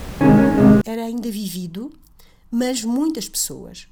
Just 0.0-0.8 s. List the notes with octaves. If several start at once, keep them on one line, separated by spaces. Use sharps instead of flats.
C3 D#3 G#3 C#4
C#4
C3 D#3 G#3